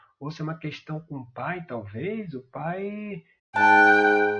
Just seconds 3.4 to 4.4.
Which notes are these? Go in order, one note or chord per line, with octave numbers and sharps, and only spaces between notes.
G#2 G5 A5 F#6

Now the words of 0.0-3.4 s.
ou se é uma questão com o pai, talvez, o pai